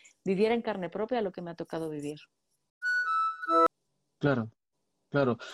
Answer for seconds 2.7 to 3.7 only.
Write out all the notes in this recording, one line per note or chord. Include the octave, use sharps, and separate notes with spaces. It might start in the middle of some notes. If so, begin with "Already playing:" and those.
F#6
E6
F#6
E4 B4 E6